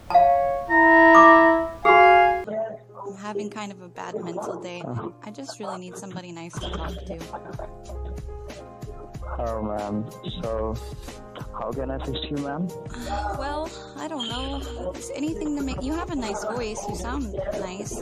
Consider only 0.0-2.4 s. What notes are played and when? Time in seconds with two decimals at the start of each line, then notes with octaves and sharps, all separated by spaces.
0.10 C#5 F5 A5
0.70 E4 A#5
1.15 D6
1.85 F#4 G#4 F5 G#5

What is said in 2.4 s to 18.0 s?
I'm having kind of a bad mental day. I just really need somebody nice to talk to. Oh, ma'am. So, how can I assist you, ma'am? Well, I don't know. Is anything to make you have a nice voice. You sound nice.